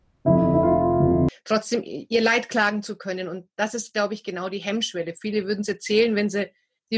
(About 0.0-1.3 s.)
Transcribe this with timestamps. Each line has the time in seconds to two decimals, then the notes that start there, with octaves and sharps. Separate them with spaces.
0.25 F1 F2 C3 E4
0.54 E4
0.63 F4
0.99 F1 F2 C3